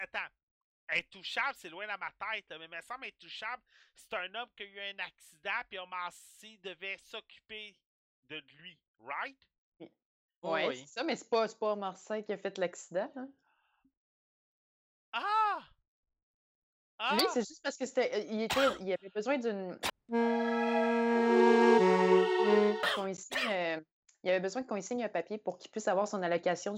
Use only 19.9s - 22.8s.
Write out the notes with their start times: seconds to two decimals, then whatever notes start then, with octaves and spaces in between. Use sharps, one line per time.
20.11 A#3 E5 G#5
21.03 F#4 A4 A#5
21.80 F#3
22.42 G#3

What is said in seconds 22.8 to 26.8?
qu'on signe, euh, il avait besoin qu'on lui signe un papier pour qu'il puisse avoir son allocation de